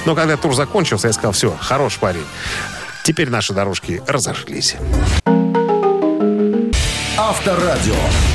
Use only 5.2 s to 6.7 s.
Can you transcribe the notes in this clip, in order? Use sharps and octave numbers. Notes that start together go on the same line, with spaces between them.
F3 G#3 C4 A#4 A#5
A#4 A#5
G#4 G#5
G4 G5
D#4 D#5
G#3 G#4
G#3 G#4
A#3 A#4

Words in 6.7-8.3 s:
Авторадио.